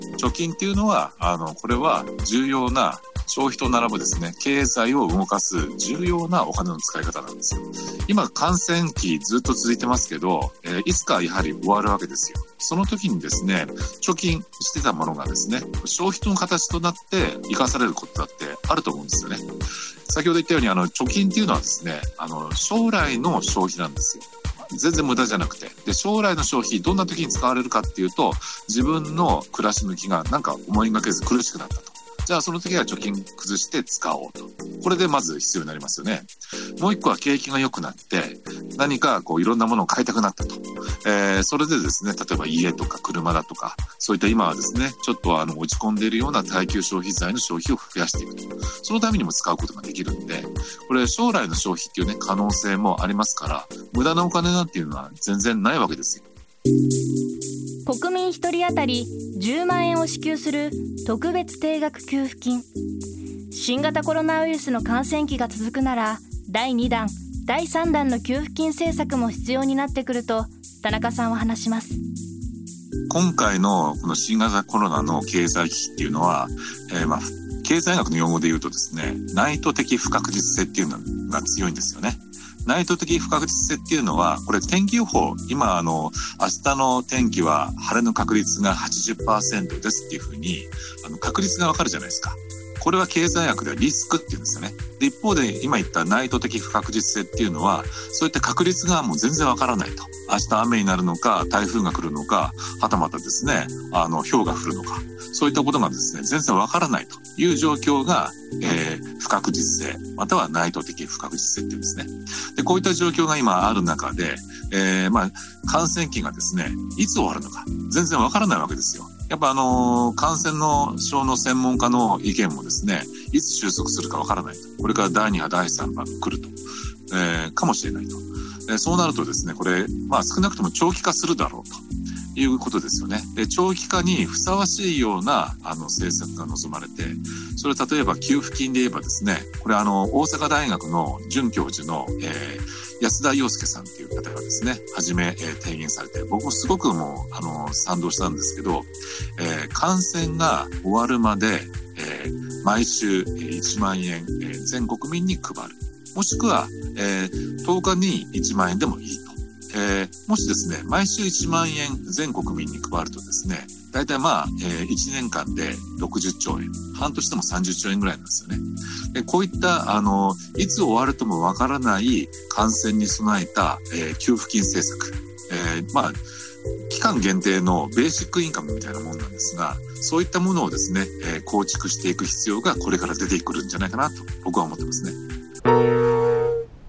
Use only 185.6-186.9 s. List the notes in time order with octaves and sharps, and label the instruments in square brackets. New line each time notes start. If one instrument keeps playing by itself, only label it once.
[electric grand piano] B2 A4 A#5 [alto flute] A#4